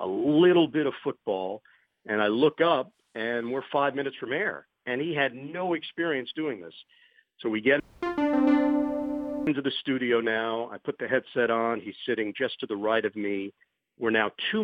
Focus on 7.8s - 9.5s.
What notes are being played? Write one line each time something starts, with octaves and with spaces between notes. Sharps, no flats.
F4
D4
C4
D4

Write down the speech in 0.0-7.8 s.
a little bit of football, and I look up, and we're five minutes from air, and he had no experience doing this. So we get